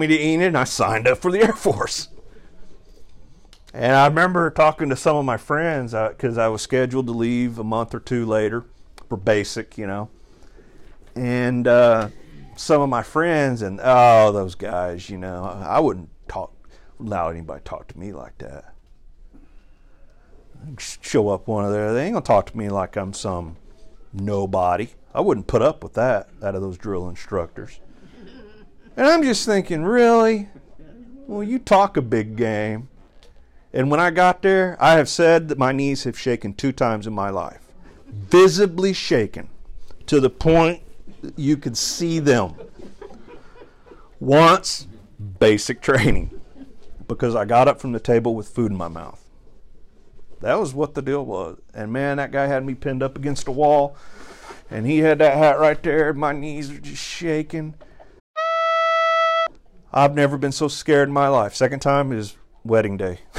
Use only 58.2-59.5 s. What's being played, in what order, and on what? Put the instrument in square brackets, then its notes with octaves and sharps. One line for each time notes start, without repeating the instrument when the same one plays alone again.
[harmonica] E5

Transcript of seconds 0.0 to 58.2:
me to Enid and I signed up for the Air Force. And I remember talking to some of my friends because uh, I was scheduled to leave a month or two later for basic, you know. And uh, some of my friends and oh those guys you know i wouldn't talk allow anybody to talk to me like that. Show up one of there they ain't gonna talk to me like i'm some nobody. I wouldn't put up with that out of those drill instructors. And i'm just thinking really? Well you talk a big game and when i got there i have said that my knees have shaken two times in my life visibly shaken to the point you could see them. Once, basic training, because I got up from the table with food in my mouth. That was what the deal was. And man, that guy had me pinned up against a wall, and he had that hat right there. My knees were just shaking.